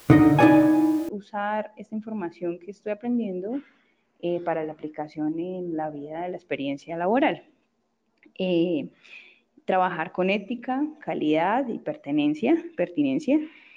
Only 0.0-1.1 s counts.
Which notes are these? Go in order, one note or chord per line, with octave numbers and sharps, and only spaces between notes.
D3 D#4 D#5
D#4 E4 A4 D5 F#5 G#5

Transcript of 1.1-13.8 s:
usar esta información que estoy aprendiendo eh, para la aplicación en la vida de la experiencia laboral. Eh, trabajar con ética, calidad y pertenencia, pertinencia,